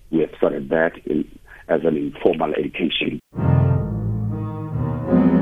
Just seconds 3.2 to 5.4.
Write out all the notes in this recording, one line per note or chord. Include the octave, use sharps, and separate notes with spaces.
F#2 C3 D#3 F3 G3 A3
A1 G#2
D#3
D#2 B2 D#3
F3 F#3 G#3 B3 C4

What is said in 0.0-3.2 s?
we have started that in, as an informal education,